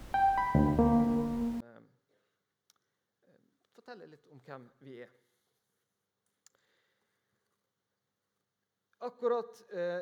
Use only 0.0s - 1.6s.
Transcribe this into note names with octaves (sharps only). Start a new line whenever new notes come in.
G5
B5
D2
A#3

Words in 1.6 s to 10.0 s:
eh, eh, forteller litt om hvem vi er. Akkurat